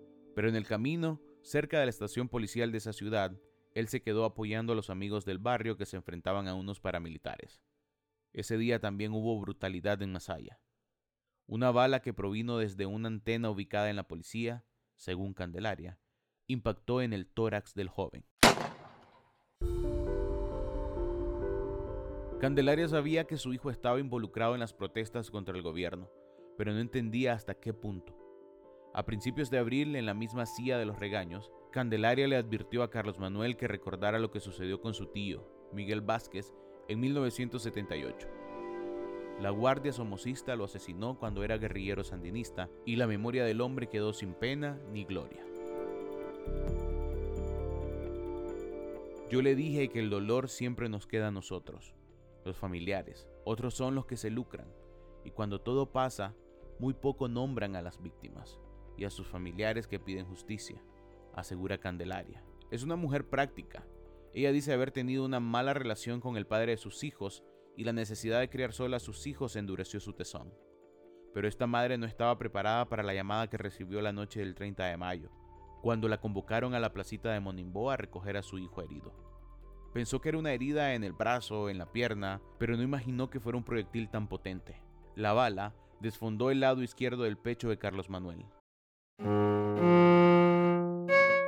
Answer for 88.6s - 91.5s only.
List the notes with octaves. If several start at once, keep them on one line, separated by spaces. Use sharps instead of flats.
G#2
F3
C#5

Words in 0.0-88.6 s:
Pero en el camino, cerca de la estación policial de esa ciudad, él se quedó apoyando a los amigos del barrio que se enfrentaban a unos paramilitares. Ese día también hubo brutalidad en Masaya. Una bala que provino desde una antena ubicada en la policía, según Candelaria, impactó en el tórax del joven. Candelaria sabía que su hijo estaba involucrado en las protestas contra el gobierno, pero no entendía hasta qué punto. A principios de abril, en la misma silla de los regaños, Candelaria le advirtió a Carlos Manuel que recordara lo que sucedió con su tío, Miguel Vázquez, en 1978. La guardia somocista lo asesinó cuando era guerrillero sandinista y la memoria del hombre quedó sin pena ni gloria. Yo le dije que el dolor siempre nos queda a nosotros, los familiares, otros son los que se lucran, y cuando todo pasa, muy poco nombran a las víctimas y a sus familiares que piden justicia, asegura Candelaria. Es una mujer práctica. Ella dice haber tenido una mala relación con el padre de sus hijos y la necesidad de criar sola a sus hijos endureció su tesón. Pero esta madre no estaba preparada para la llamada que recibió la noche del 30 de mayo, cuando la convocaron a la placita de Monimbo a recoger a su hijo herido. Pensó que era una herida en el brazo, en la pierna, pero no imaginó que fuera un proyectil tan potente. La bala desfondó el lado izquierdo del pecho de Carlos Manuel.